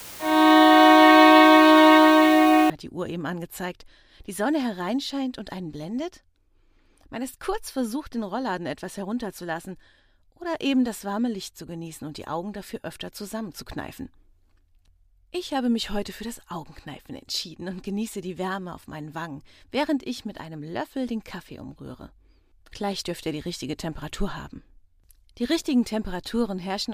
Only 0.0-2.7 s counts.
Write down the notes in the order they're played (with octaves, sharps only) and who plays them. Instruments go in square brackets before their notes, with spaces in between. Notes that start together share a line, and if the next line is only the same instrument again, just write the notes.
[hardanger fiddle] D#4 F#4